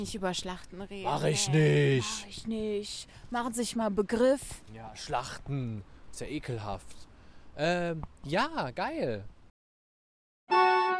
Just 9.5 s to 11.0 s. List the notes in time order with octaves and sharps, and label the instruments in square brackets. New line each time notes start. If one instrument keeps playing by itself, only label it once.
[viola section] F#4 [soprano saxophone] A5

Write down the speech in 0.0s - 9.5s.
nicht über Schlachten reden. Mach ich Nee, nicht. Mach ich nicht. Machen Sie sich mal Begriff. Ja, Schlachten. Ist ja ekelhaft. Ähm, ja, geil.